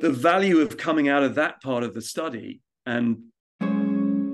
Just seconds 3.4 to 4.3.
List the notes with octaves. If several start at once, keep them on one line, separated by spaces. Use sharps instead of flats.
F#3 G#3 C#4 C5 C#5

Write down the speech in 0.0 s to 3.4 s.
the value of coming out of that part of the study and